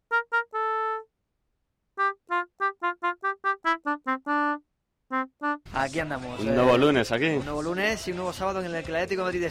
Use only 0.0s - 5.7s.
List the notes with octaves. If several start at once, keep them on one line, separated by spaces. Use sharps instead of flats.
A#4
A#4
A4
G4
F4
G4
F4
F4
G4
G4
E4
D4
C4
D4
C4
D4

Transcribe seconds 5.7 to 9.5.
Aquí andamos. Un eh, nuevo lunes aquí. Un nuevo lunes y un nuevo sábado en el que el Atlético de Madrid de